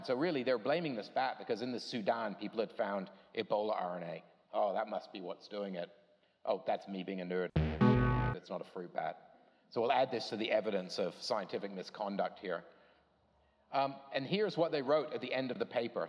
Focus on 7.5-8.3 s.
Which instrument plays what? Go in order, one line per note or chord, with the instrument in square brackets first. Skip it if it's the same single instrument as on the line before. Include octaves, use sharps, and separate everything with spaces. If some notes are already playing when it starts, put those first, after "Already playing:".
[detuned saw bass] D#2
[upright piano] B2 [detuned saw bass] G#3
[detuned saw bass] G#1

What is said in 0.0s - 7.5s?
So really, they're blaming this bat because in the Sudan, people had found Ebola RNA. Oh, that must be what's doing it. Oh, that's me being a nerd.